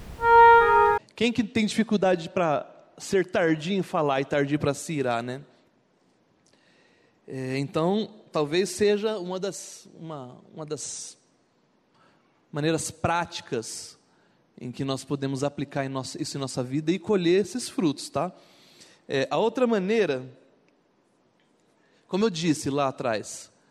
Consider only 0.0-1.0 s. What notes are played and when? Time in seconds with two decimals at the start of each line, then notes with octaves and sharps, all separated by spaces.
0.20 A#4
0.60 G#4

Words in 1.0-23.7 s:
Quem que tem dificuldade para ser tardio em falar e tardio para se irar, né? É, então, talvez seja uma das, uma, uma das maneiras práticas em que nós podemos aplicar isso em nossa vida e colher esses frutos, tá? É, a outra maneira, como eu disse lá atrás,